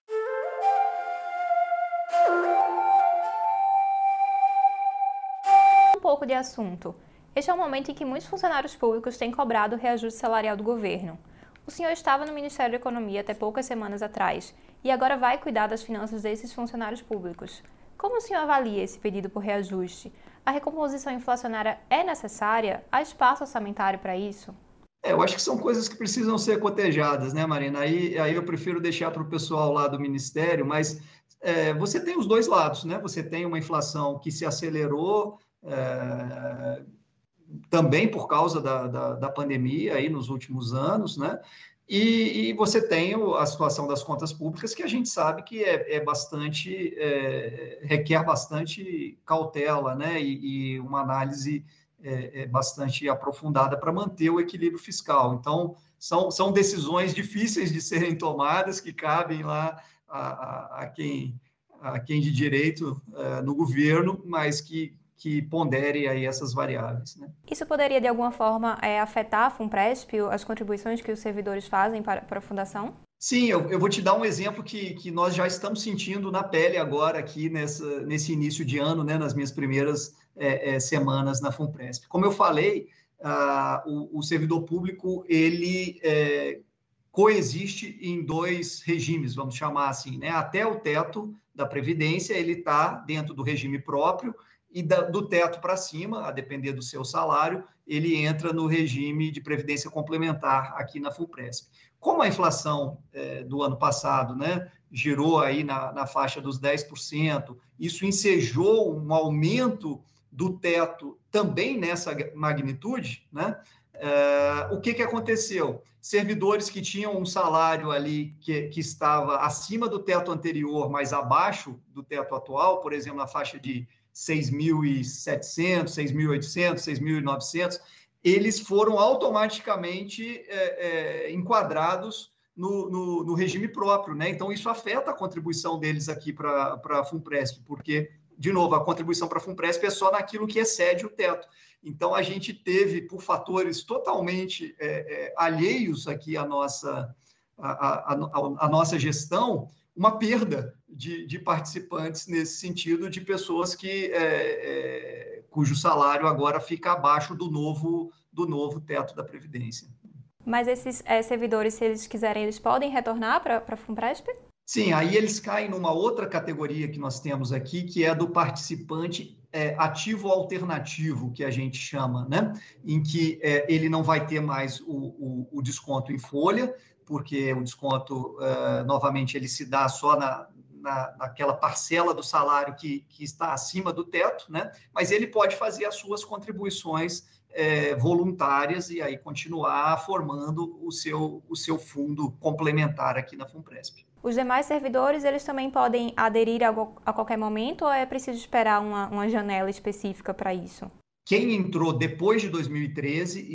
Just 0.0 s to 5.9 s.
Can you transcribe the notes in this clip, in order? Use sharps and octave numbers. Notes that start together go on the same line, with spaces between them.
A4
C5
F5
G5
F5
F5
F4
G5
A5
G5
F5
A5
G5
G5